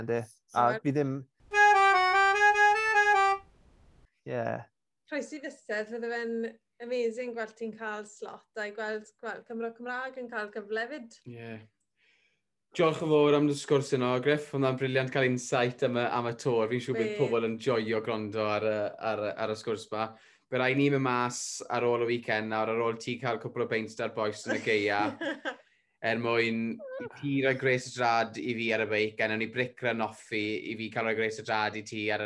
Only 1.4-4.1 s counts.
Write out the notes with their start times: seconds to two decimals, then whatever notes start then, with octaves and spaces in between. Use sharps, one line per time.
1.53 G#4 G#5
1.74 G4 G5
1.93 F#4 F#5
2.13 G4 G5
2.34 G#4 G#5
2.54 G#4 G#5
2.74 A4 A5
2.94 G#4 G#5
3.14 G4 G5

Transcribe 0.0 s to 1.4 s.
ynddi. A fi ddim,